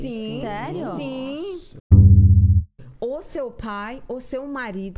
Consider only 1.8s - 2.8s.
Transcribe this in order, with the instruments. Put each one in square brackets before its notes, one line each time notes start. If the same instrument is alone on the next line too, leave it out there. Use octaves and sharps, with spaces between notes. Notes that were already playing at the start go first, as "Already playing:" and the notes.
[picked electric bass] E1 G2